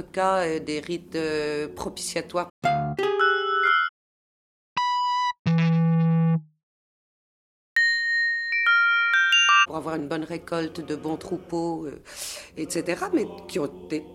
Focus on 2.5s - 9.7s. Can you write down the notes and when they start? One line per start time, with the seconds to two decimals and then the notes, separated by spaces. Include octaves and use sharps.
2.64 D2 F5
2.99 G4 G#4
3.20 E6 F#6
3.63 E6 F6 C7
4.77 B5
5.46 E3
7.76 A#6
8.52 D7
8.67 F6
9.14 G6
9.32 F7
9.49 D6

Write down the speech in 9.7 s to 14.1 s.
pour avoir une bonne récolte de bons troupeaux, etc., mais qui ont été